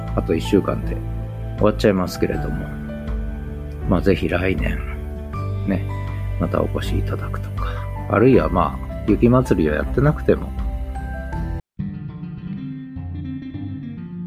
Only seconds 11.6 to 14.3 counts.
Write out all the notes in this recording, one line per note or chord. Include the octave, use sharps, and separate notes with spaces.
G2 D3 G3
F3
D3
F3
G2 D3 F3
G3
C4
F2 D3
D4
C4
C4
G2 D3 D4
C4
A#3
F3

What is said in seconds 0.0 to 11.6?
うあと1週間で 終わっちゃいますけれども、まあぜひ来年、ね、またお越しいただくとか、あるいはまあ、雪まつりはやってなくても、